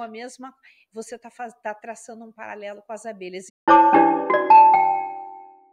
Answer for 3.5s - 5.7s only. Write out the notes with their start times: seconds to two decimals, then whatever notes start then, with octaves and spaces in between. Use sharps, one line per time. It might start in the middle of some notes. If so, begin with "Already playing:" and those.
3.68 E4 C5 C#5 A5 D6
3.93 C#4 D4 E4 G4 B4 D5
4.30 F#4 D5
4.50 A5
4.74 G5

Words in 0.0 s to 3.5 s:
a mesma, você está tá traçando um paralelo com as abelhas.